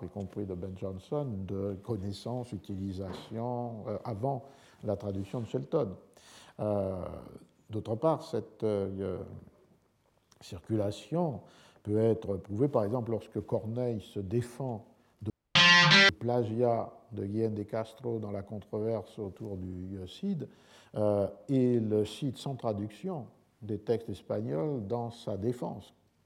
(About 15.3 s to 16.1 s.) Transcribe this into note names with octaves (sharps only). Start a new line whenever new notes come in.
F3
G3